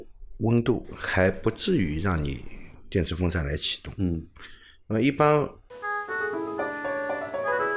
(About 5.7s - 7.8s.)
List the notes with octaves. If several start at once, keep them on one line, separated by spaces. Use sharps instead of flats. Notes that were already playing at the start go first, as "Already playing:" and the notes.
Already playing: B4
G#4
F#4 A4
G#4
E4
G#4
D4 D5
C#5
D5
E5
C#5
G#4
F#4 B4
E4 G#4